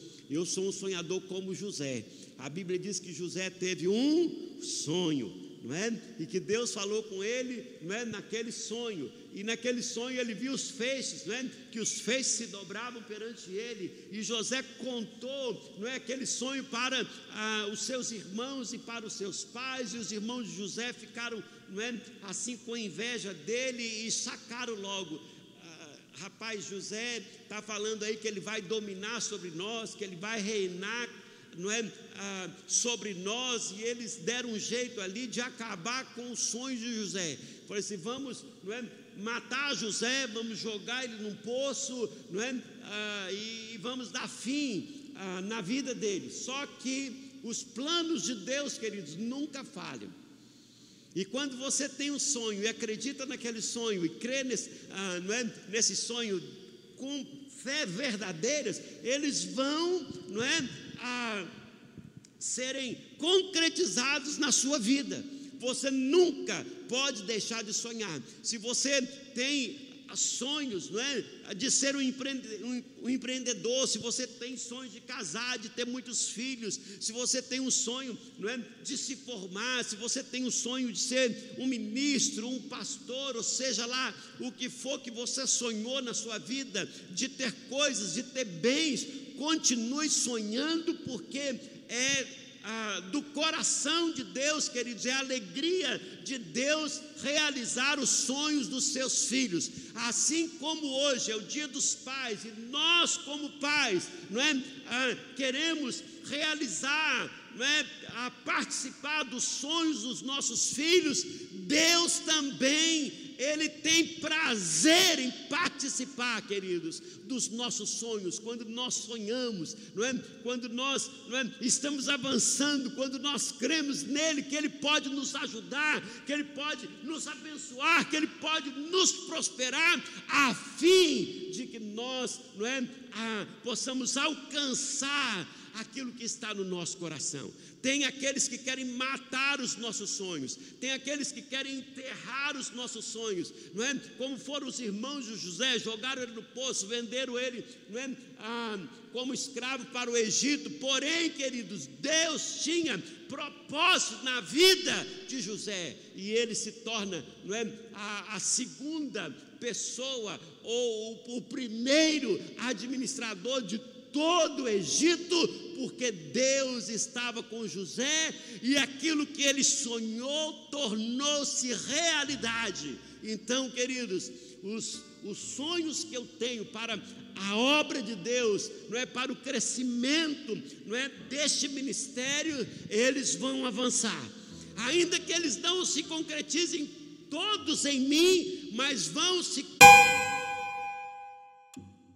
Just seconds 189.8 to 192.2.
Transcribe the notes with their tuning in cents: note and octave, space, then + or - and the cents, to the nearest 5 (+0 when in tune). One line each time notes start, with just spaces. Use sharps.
B4 +40 G#5 -45 C6 +0